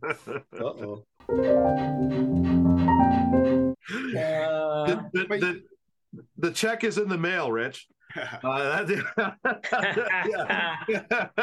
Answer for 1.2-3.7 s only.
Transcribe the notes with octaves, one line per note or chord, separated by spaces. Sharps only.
C3 A#4
C5
C3 D5
F5
D3 G5
D3
C3
C3
F2
F2
F2
F2
A#5
A#2 G5
A#2
C3 C5
C3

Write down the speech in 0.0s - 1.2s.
Uh-oh.